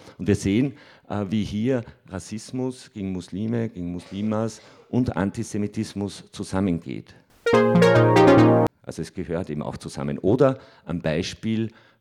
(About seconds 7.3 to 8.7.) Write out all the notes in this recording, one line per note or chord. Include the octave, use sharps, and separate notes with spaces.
A#4
A#2 G#4 C5
F3
A#4 C#5
A#2 D#4
F3 D#4 G4
C#4 F4
A#2 D#4